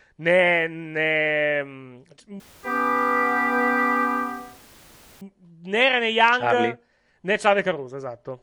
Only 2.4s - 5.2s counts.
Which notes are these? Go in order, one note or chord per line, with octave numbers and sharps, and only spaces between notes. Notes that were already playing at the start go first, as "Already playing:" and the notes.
B3 C#4 G4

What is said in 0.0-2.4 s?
né, né, mm,